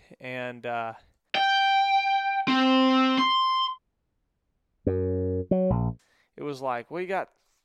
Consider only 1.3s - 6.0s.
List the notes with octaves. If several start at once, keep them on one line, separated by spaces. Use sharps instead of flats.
G5
C4
C6
F#2
F#3
A#1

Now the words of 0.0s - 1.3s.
and uh,